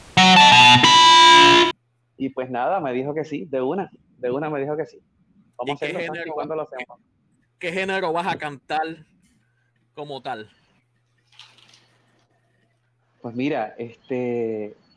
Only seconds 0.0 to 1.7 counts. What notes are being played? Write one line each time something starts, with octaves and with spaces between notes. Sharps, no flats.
F#3
D#5 A5
B2
F4 B5